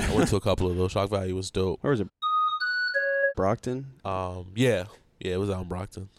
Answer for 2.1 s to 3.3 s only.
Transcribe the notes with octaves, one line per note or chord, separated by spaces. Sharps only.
D#6
F#6
C#5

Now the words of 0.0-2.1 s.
I went to a couple of those. Shock Value was dope. Where was it?